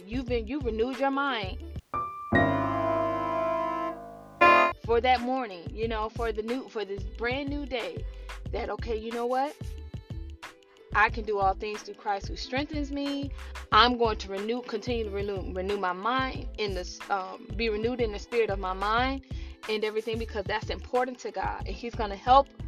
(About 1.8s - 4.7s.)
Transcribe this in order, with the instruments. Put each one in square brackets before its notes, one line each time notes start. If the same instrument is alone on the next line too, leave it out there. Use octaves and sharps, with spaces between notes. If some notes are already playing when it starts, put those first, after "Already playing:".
[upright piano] D6
[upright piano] G#1 C#4 A#6 [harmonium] E4 F4
[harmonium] A3 C4 D#4 [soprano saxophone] F4 [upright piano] D5 F5